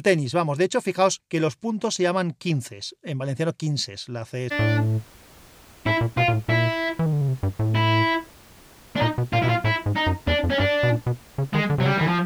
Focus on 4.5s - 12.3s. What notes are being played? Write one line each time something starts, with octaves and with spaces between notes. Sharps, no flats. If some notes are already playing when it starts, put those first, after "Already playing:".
Already playing: D4
A2
A2 E4
A#2
B2 F4
A#2
A2
A#2 E4
E3
D#3
D3
C#3
C3
G2
A2
E4
D4
A#2 D#4
B2
A#2 F4
B2 E4
A#2 F4
A2 E4
G#2
D#4
F#2
E2 D4
F2
C#4
G2 D4
B2
A#2
B2
C#3
D#3 G#3
D3
C3 F#3
C#3 G3
D#3 E3
F3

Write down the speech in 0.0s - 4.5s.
tenis. Vamos, de hecho, fijaos que los puntos se llaman 15, en valenciano 15, la C